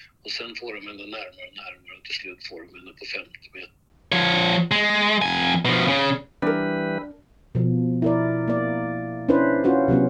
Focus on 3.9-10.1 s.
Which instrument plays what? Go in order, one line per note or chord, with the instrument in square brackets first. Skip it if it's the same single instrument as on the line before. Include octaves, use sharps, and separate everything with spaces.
[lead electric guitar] F3 C#5
G#3
F2 G#5
B2 F3
C#3
[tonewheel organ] E3 G3 B4 [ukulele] D4 A#4
[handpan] B2 F3
E4 A#4 D5
A#3 D5
C#4 D4 E4 B4 C5
C#4 F4 F#4 C5
C3 F#3 B3 C#4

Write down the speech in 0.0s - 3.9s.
och sen får de henne närmare och närmare och till slut får de henne på 50, meter,